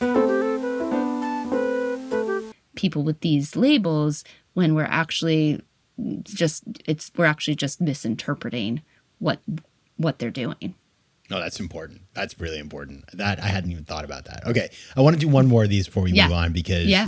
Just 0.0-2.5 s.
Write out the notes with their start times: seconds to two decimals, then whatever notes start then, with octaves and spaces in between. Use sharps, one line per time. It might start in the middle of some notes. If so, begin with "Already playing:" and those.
0.01 B3 B4
0.15 A3 C4 A4
0.28 G4
0.42 A4
0.62 B4
0.80 E4
0.91 B3 D4 C5
1.22 A5
1.45 B3
1.52 A3 C4 B4
2.11 A3 B4
2.27 G4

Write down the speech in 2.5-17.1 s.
people with these labels when we're actually just it's we're actually just misinterpreting what what they're doing. No, that's important. That's really important. That I hadn't even thought about that. Okay, I want to do one more of these before we yeah. move on because yeah.